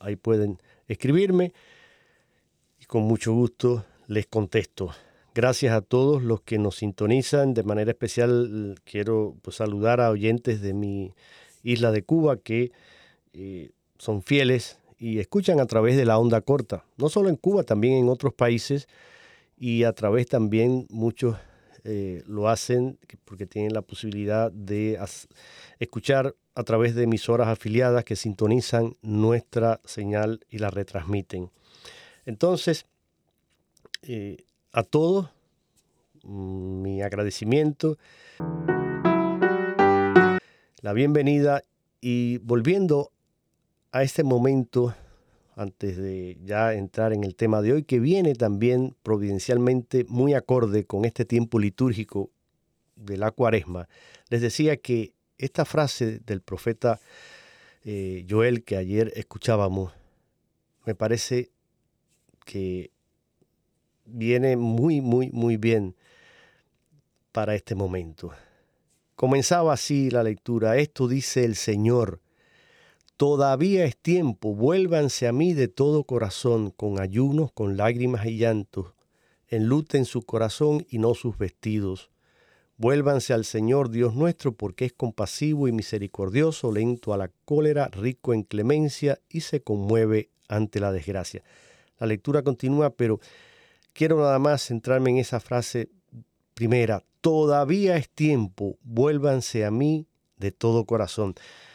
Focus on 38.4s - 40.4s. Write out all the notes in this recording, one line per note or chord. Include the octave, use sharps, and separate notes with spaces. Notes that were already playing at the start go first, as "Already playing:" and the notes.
Already playing: E2 D3
C#2 F#4
F#3 E4
G3 F#4
G2 G4
F#3 F#4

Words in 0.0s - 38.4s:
Ahí pueden escribirme y con mucho gusto les contesto. Gracias a todos los que nos sintonizan. De manera especial quiero pues, saludar a oyentes de mi isla de Cuba que eh, son fieles y escuchan a través de la onda corta. No solo en Cuba, también en otros países y a través también muchos eh, lo hacen porque tienen la posibilidad de escuchar a través de emisoras afiliadas que sintonizan nuestra señal y la retransmiten. Entonces, eh, a todos, mm, mi agradecimiento,